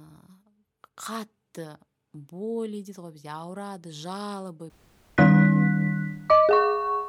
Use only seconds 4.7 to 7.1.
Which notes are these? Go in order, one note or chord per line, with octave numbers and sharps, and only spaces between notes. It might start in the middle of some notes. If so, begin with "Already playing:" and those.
D#3 G3 D4 F#6 B6
D#5 D6
G#4 F#5 C#6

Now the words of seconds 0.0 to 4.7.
Қатты боли дейді ғой бізде ауырады жалобы.